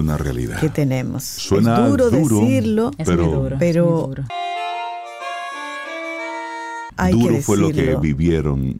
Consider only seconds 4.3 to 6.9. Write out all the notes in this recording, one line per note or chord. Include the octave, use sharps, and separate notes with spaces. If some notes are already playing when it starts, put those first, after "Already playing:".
Already playing: F4 G4
A4
A#4
D5
F4 C#5
D4
E4 D5
D5
A#4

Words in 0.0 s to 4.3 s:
una realidad. que tenemos. Suena es duro, duro, decirlo, Es Pero- duro. pero duro.